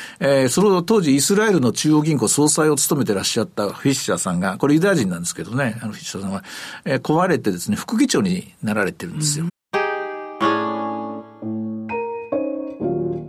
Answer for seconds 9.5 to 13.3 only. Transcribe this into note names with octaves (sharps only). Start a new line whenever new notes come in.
D#4 G4 G#4
A2 C#4 D4 G#4
A2
A#4 A#5 D#7
C#4 D#4 C5 C#5
D#1 A#2 F#3 F5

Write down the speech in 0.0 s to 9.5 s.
えー、その当時イスラエルの中央銀行総裁を務めてらっしゃったフィッシャーさんが、これユダヤ人なんですけどね、あのフィッシャーさんは、えー、壊れてですね、副議長になられてるんですよ。